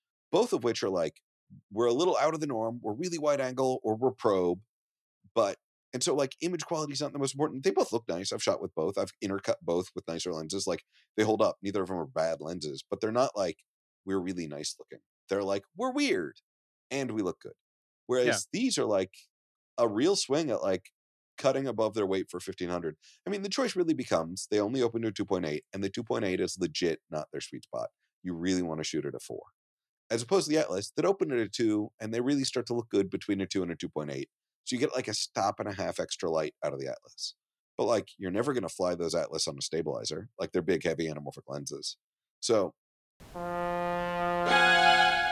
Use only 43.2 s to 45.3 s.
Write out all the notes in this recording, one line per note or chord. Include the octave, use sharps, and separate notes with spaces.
F3
F5 F#5 G#5